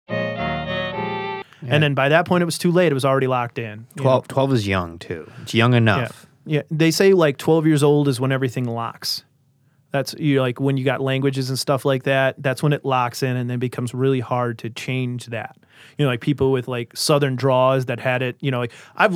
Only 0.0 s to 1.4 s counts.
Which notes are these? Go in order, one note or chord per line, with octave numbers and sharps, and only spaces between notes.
A#2 F3 G#3 C#5 D#5
D#2 D#3 F#3 D#5 F5
A#2 F#3 C#5 D#5
A#2 F3 G#3 G4 A4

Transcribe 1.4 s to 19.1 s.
and then by that point it was too late it was already locked in you 12, 12 is young too. It's young enough. yeah they say like 12 years old is when everything locks. That's you like when you got languages and stuff like that that's when it locks in and then becomes really hard to change that. You know like people with like southern draws that had it you know like i've